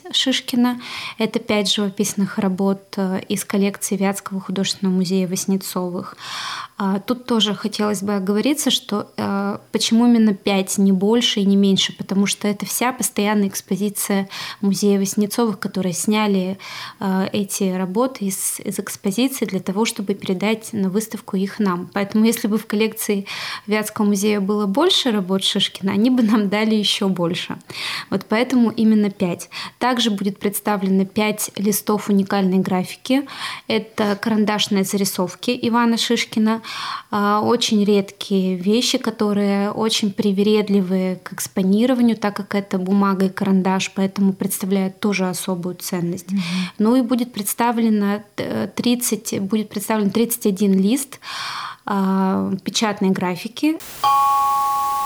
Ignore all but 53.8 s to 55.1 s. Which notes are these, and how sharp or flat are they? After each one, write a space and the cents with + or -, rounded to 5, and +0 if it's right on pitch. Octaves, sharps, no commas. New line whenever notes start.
G#5 +0 C#6 +0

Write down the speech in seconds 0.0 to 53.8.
Шишкина. Это пять живописных работ э, из коллекции Вятского художественного музея Васнецовых. А, тут тоже хотелось бы оговориться, что э, почему именно пять, не больше и не меньше, потому что это вся постоянная экспозиция музея Васнецовых, которые сняли э, эти работы из, из экспозиции для того, чтобы передать на выставку их нам. Поэтому если бы в коллекции Вятского музея было больше работ Шишкина, они бы нам дали еще больше. Вот поэтому именно пять. Также будет представлено пять листов уникальной графики. Это карандашные зарисовки Ивана Шишкина, а, очень редкие вещи, которые очень привередливые к экспонированию, так как это бумага и карандаш, поэтому представляют тоже особую ценность. Mm-hmm. Ну и будет представлено 30, э, будет представлен 31 лист а, печатной графики.